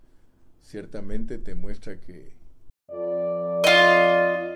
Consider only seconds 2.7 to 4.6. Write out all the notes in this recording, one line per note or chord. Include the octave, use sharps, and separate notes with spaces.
F2 D5
F4 D#5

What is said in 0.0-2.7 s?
ciertamente te muestra que